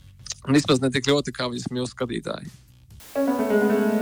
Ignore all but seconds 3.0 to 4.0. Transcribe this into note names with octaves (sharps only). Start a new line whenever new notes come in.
C#4
B3
A3
G#3
B3
A3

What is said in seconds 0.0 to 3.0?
Vismaz ne tik ļoti, kā viņas mīl skatītāji.